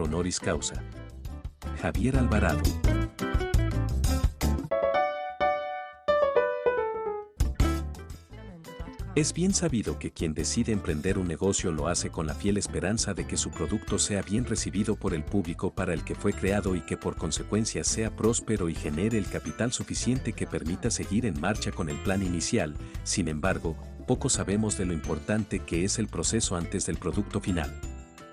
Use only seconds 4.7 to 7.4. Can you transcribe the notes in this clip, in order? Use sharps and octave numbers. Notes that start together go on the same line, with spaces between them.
C#5 E5
C#5 E5
D5 F#5
D5 F#5
D5
C#5
B4 D5
B4
A4
A4
G#4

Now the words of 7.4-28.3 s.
Es bien sabido que quien decide emprender un negocio lo hace con la fiel esperanza de que su producto sea bien recibido por el público para el que fue creado y que por consecuencia sea próspero y genere el capital suficiente que permita seguir en marcha con el plan inicial. Sin embargo, poco sabemos de lo importante que es el proceso antes del producto final.